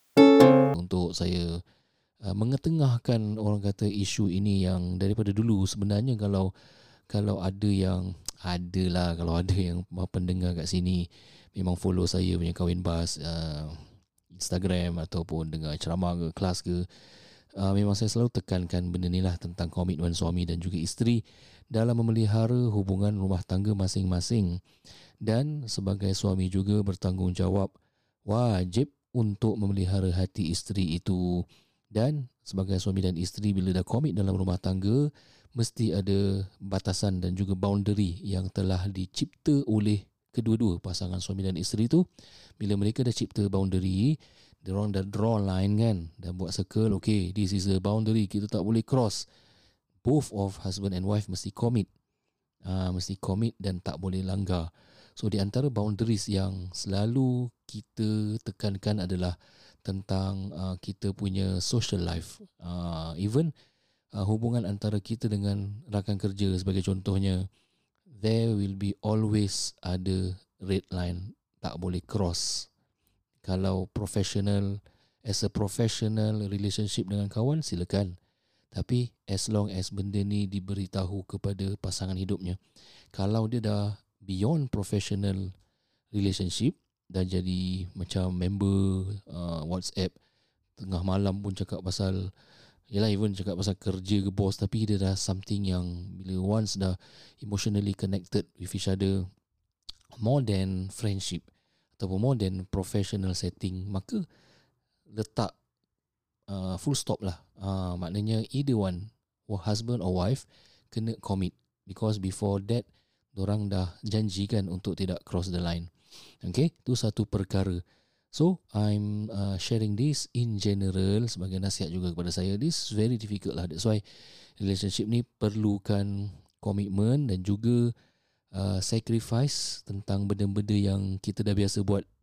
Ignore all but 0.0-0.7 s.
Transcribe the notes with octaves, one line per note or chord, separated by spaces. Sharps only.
C#4 A4
C#3 C4